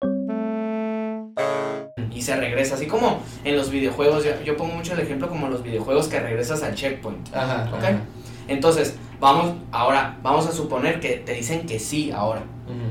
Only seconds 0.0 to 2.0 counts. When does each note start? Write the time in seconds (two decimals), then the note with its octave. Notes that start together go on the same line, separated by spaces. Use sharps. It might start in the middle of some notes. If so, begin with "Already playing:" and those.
0.02 G3 C4 C#5
0.29 A3
1.37 A2 C#3 D#5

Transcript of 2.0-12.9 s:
Y se regresa, así como en los videojuegos. Yo, yo pongo mucho el ejemplo como los videojuegos que regresas al checkpoint. Ajá, ¿Ok? ajá. Entonces, vamos, ahora, vamos a suponer que te dicen que sí ahora.